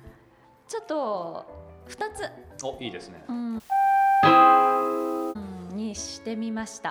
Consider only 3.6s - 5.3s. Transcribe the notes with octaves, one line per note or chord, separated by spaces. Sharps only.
G5
C4 E4 G#4